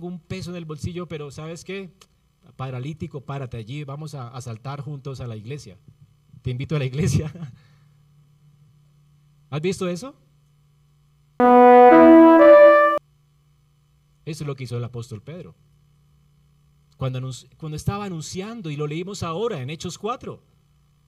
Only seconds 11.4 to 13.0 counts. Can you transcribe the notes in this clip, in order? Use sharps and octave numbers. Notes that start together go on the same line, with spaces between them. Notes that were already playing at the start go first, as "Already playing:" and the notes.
Already playing: B3
E4
D5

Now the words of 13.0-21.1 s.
Eso es lo que hizo el apóstol Pedro. Cuando, estaba anunciando, y lo leímos ahora en Hechos 4,